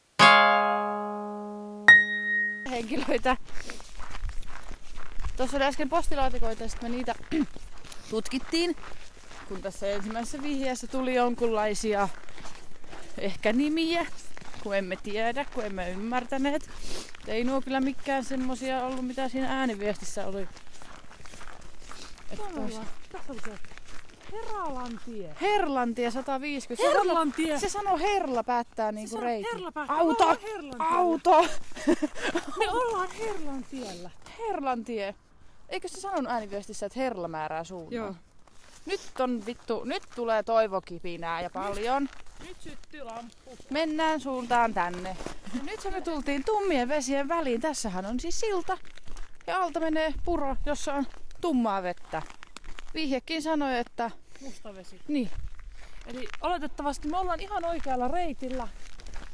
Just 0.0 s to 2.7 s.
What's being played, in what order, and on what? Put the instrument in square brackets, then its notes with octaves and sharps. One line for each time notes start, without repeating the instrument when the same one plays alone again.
[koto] G#3 C#5 F5
[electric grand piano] A#6